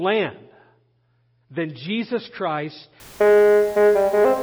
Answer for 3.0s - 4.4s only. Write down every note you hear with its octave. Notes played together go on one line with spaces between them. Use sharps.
G#3
G#3
G3
G#3
C4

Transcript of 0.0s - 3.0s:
land than Jesus Christ